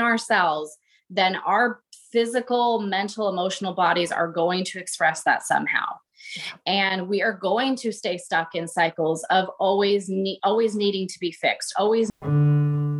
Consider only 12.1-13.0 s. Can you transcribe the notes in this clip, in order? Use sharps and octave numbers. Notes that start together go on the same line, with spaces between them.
D3